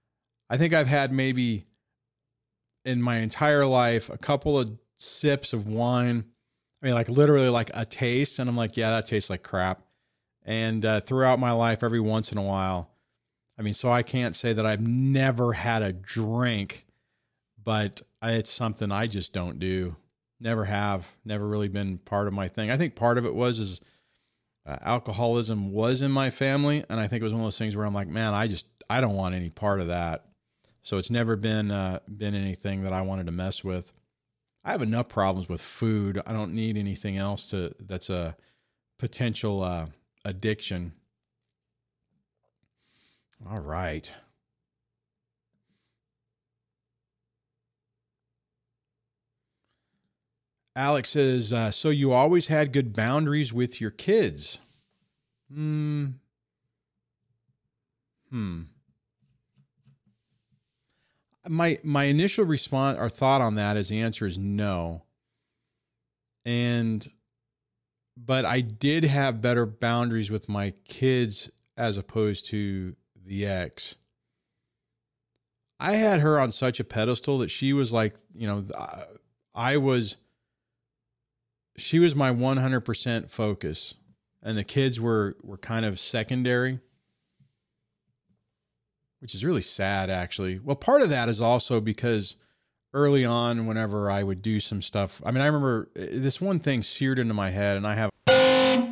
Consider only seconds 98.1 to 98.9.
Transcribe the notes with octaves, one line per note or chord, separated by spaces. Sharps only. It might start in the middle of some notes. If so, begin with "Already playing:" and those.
C4 C5 F#5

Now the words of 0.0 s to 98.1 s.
I think I've had maybe in my entire life a couple of sips of wine. I mean, like literally like a taste, and I'm like, yeah, that tastes like crap and uh, throughout my life, every once in a while. I mean, so I can't say that I've never had a drink, but it's something I just don't do. Never have. Never really been part of my thing. I think part of it was is uh, alcoholism was in my family, and I think it was one of those things where I'm like, man, I just I don't want any part of that. So it's never been uh, been anything that I wanted to mess with. I have enough problems with food. I don't need anything else to that's a potential uh, addiction. All right. Alex says, uh, so you always had good boundaries with your kids. Hmm. Hmm. My my initial response or thought on that is the answer is no. And but I did have better boundaries with my kids as opposed to the ex. I had her on such a pedestal that she was like, you know, I was, she was my 100% focus. And the kids were, were kind of secondary, which is really sad, actually. Well, part of that is also because early on whenever I would do some stuff. I mean, I remember uh, this one thing seared into my head and I have